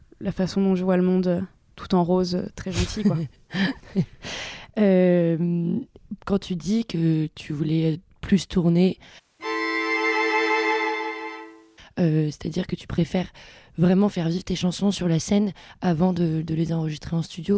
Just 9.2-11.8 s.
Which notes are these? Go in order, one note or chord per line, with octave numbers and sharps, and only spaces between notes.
E4 G4 A4 A5 C6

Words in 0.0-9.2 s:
la façon dont je vois le monde tout en rose, très gentil quoi. Euh, quand tu dis que tu voulais plus tourner,